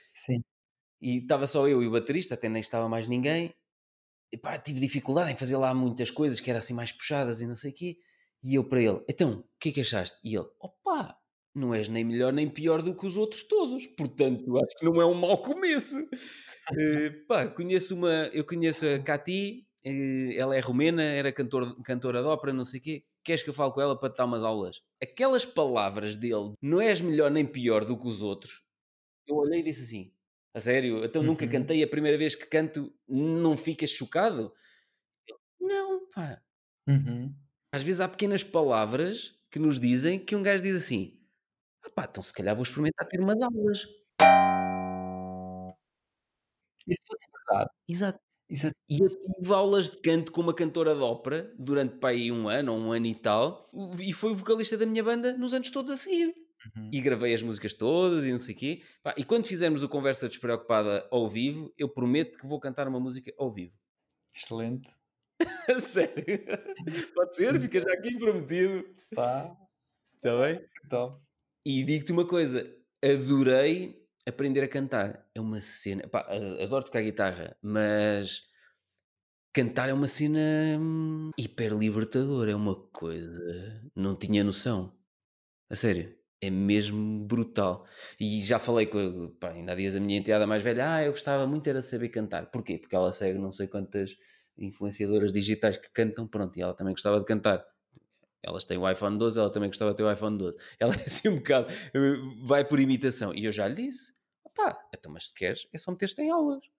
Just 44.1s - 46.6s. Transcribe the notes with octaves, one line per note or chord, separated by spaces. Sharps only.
F#2 D#5 G5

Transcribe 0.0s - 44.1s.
Sim. e estava só eu e o baterista, até nem estava mais ninguém. E pá, tive dificuldade em fazer lá muitas coisas que eram assim mais puxadas e não sei o quê. E eu para ele, então, o que é que achaste? E ele, opa, não és nem melhor nem pior do que os outros todos, portanto acho que não é um mau começo. Uh, pá, conheço uma, eu conheço a Cati, uh, ela é romena, era cantor, cantora de ópera, não sei o quê. Queres que eu fale com ela para te dar umas aulas? Aquelas palavras dele, não és melhor nem pior do que os outros. Eu olhei e disse assim: A sério? Então nunca uhum. cantei, a primeira vez que canto, não ficas chocado? não, pá. Uhum. Às vezes há pequenas palavras que nos dizem que um gajo diz assim: ah pá, então se calhar vou experimentar ter umas aulas.